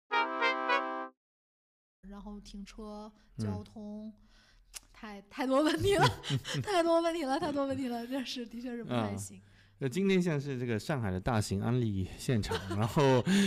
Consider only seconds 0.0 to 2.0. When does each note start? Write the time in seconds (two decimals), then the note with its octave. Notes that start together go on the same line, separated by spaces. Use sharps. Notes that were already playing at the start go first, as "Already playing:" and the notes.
0.12 C4 E4 G4 G#4 A#4
0.40 A#4 C5
0.69 B4 C#5